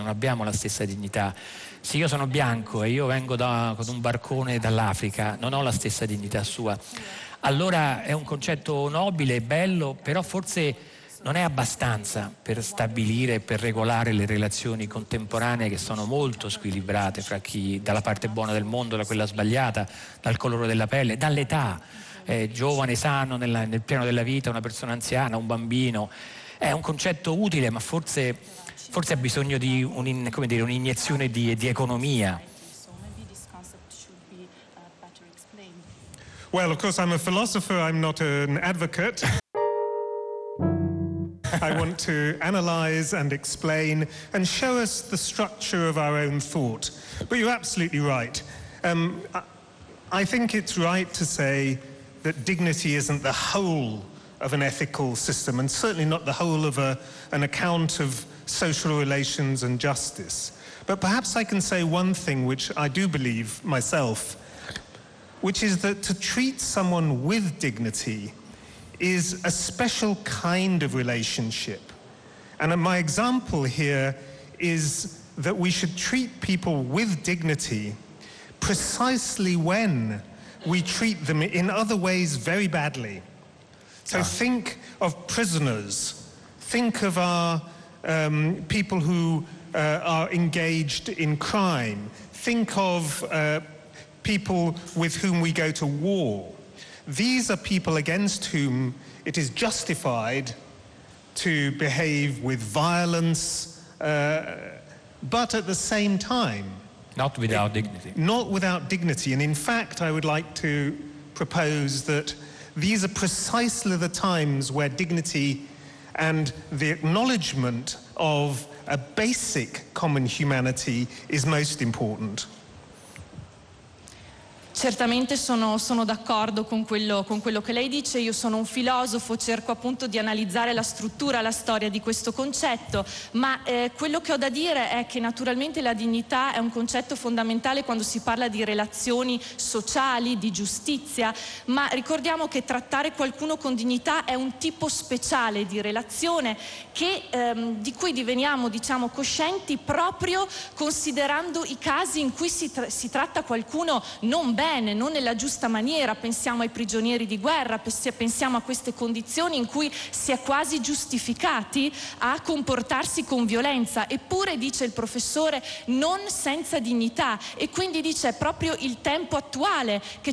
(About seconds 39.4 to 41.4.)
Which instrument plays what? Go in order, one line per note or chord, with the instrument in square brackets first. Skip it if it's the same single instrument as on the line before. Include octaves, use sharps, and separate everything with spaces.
[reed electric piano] G#4 A#4 D5 A#5
F#2 D3 F3 F#3 E4